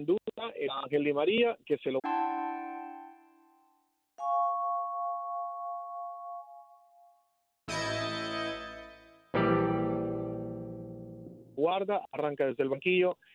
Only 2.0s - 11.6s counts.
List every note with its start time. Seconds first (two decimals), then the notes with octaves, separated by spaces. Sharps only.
2.04 D4 E4 F#5 G5 A5 C6
4.18 F5 G#5 C#6
7.68 A1 E4 D#5 G6 A6 C#7
9.34 A#1 E3 G3 G4 D5